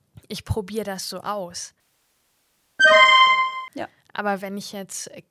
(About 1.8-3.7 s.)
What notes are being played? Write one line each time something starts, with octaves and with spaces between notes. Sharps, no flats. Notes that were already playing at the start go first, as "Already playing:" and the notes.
G6
D#5
C6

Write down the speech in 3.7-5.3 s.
Ja. Aber wenn ich jetzt